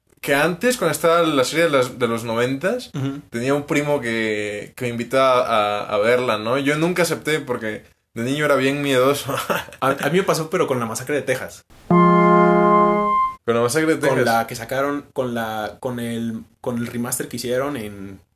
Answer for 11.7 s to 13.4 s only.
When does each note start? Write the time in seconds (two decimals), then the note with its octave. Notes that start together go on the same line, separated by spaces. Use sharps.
11.91 F3 G#3 F4 C6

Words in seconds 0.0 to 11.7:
Que antes, cuando estaba la serie de, las- de los noventas, tenía un primo que, que me invitaba a, a verla, ¿no? Yo nunca acepté porque de niño era bien miedoso. A, a mí me pasó, pero con la masacre de Texas.